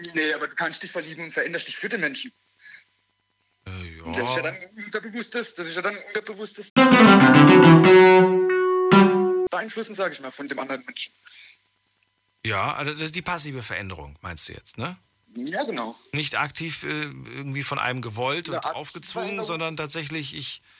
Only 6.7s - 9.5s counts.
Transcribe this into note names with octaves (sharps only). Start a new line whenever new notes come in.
B3 C4
B3
A3 C4
G3
C3 D4
D3 E4
F#3 F#4
E3
F#3
F#4
G3